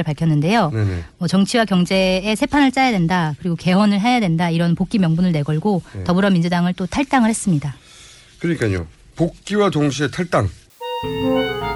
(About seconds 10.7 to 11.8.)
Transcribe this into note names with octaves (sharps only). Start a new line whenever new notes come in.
B4 A#5
D#1 C4 A4
B1 C#3 C4
F#5
G#4
A1 F5 A#5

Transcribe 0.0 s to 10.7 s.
밝혔는데요. 네네. 뭐 정치와 경제에 새 판을 짜야 된다. 그리고 개헌을 해야 된다. 이런 복귀 명분을 내걸고 네. 더불어민주당을 또 탈당을 했습니다. 그러니까요. 복귀와 동시에 탈당.